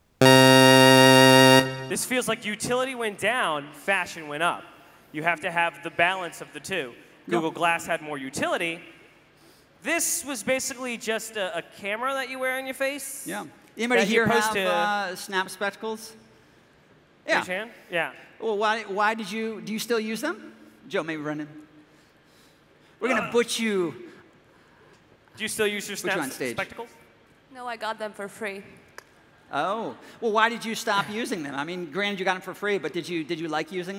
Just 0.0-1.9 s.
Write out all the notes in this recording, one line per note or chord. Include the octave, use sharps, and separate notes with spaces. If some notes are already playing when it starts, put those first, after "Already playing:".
C3 A#5